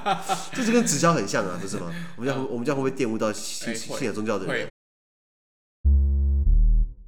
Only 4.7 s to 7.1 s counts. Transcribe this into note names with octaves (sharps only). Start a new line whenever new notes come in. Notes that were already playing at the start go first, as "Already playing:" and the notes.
C#2
D#1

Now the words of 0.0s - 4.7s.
这就跟直销很像啊，不是吗？我们这样，我们这样会不会玷污到信信仰宗教的人？